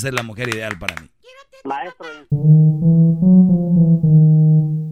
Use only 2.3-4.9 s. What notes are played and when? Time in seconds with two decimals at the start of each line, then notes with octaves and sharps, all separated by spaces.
2.32 D3
2.42 D#3
2.82 E3
3.22 F#3
3.49 F3
3.76 E3
4.03 D#3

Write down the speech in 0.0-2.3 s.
a ser la mujer ideal para mí. Maestro, ¿y en,